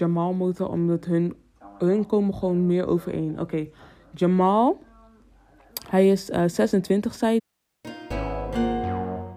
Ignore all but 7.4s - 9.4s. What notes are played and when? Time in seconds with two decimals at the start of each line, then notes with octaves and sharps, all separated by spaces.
7.85 D#4 F4
8.10 G#1 B3 C#4 E4
8.53 F3 A#3 F#5
8.83 F#2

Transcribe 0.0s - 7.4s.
Jamal moeten, omdat hun, hun komen gewoon meer overeen. Oké, Jamal Hij is eh, 26, zei